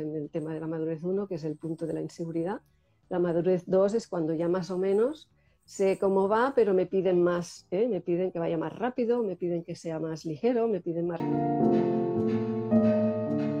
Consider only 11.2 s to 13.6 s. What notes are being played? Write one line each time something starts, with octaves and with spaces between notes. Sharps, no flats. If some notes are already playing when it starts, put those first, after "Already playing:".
Already playing: D3 F3 A#3 A#5
F5
C3 F3 A3
A#2 A3
A2 A3 D#5
D3 A3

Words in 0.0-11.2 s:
en el tema de la madurez 1, que es el punto de la inseguridad. La madurez 2 es cuando ya más o menos sé cómo va, pero me piden más, ¿eh? me piden que vaya más rápido, me piden que sea más ligero, me piden más